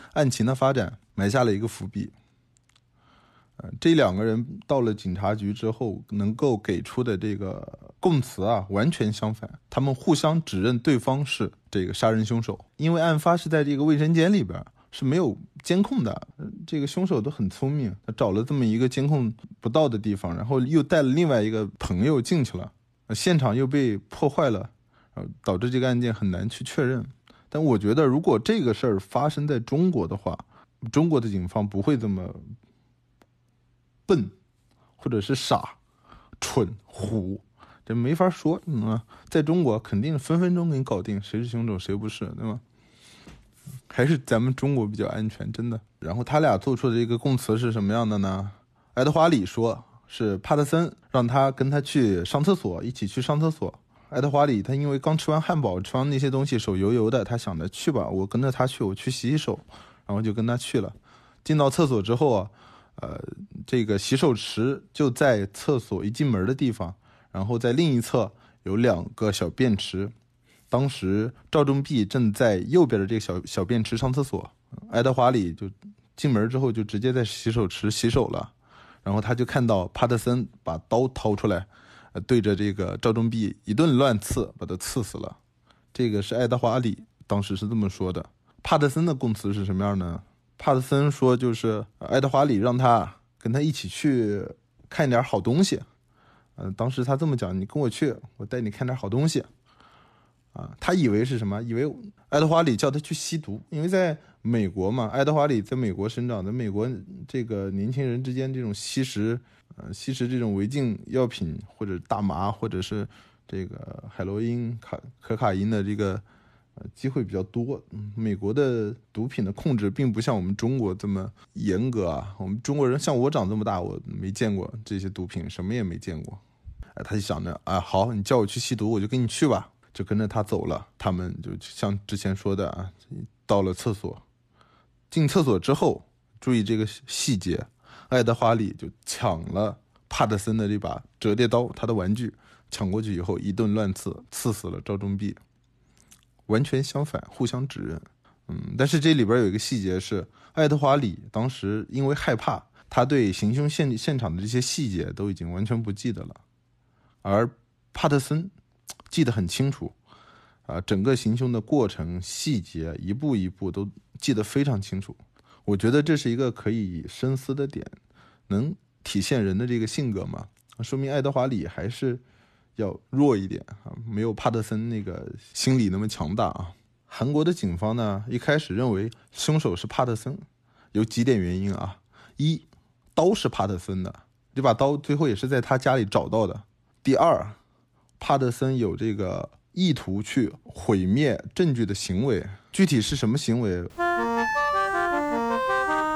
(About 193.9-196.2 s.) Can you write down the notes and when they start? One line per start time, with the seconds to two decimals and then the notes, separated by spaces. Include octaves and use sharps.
193.99 F4
194.18 A#3
194.37 A5
194.56 D5
194.74 G4
194.93 F4
195.12 D4
195.31 A#3
195.50 C5
195.69 G4
195.88 D#4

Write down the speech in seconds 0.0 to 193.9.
案情的发展。埋下了一个伏笔。呃，这两个人到了警察局之后，能够给出的这个供词啊，完全相反。他们互相指认对方是这个杀人凶手，因为案发是在这个卫生间里边，是没有监控的。这个凶手都很聪明，他找了这么一个监控不到的地方，然后又带了另外一个朋友进去了，现场又被破坏了，导致这个案件很难去确认。但我觉得，如果这个事儿发生在中国的话，中国的警方不会这么笨，或者是傻、蠢、虎，这没法说。嗯，在中国肯定分分钟给你搞定，谁是凶手谁不是，对吗？还是咱们中国比较安全，真的。然后他俩做出的这个供词是什么样的呢？爱德华里说是帕特森让他跟他去上厕所，一起去上厕所。爱德华里他因为刚吃完汉堡，吃完那些东西手油油的，他想着去吧，我跟着他去，我去洗洗手，然后就跟他去了。进到厕所之后啊，呃，这个洗手池就在厕所一进门的地方，然后在另一侧有两个小便池。当时赵忠弼正在右边的这个小小便池上厕所，爱德华里就进门之后就直接在洗手池洗手了，然后他就看到帕特森把刀掏出来，对着这个赵忠弼一顿乱刺，把他刺死了。这个是爱德华里当时是这么说的。帕特森的供词是什么样呢？帕特森说就是爱德华里让他跟他一起去看点好东西，嗯，当时他这么讲，你跟我去，我带你看点好东西。啊，他以为是什么？以为爱德华里叫他去吸毒，因为在美国嘛，爱德华里在美国生长，在美国这个年轻人之间这种吸食，呃，吸食这种违禁药品或者大麻或者是这个海洛因、卡可卡因的这个呃机会比较多。美国的毒品的控制并不像我们中国这么严格啊。我们中国人像我长这么大，我没见过这些毒品，什么也没见过。哎，他就想着，啊，好，你叫我去吸毒，我就跟你去吧。就跟着他走了，他们就像之前说的啊，到了厕所，进厕所之后，注意这个细节，爱德华里就抢了帕特森的这把折叠刀，他的玩具抢过去以后，一顿乱刺，刺死了赵忠弼。完全相反，互相指认。嗯，但是这里边有一个细节是，爱德华里当时因为害怕，他对行凶现现场的这些细节都已经完全不记得了，而帕特森。记得很清楚，啊，整个行凶的过程细节一步一步都记得非常清楚。我觉得这是一个可以深思的点，能体现人的这个性格吗？说明爱德华里还是要弱一点啊，没有帕特森那个心理那么强大啊。韩国的警方呢，一开始认为凶手是帕特森，有几点原因啊：一，刀是帕特森的，这把刀最后也是在他家里找到的；第二。帕特森有这个意图去毁灭证据的行为，具体是什么行为？